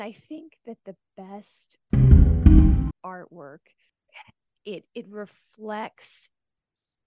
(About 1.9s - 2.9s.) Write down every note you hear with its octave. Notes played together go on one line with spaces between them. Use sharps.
C2
E2
D#4
C4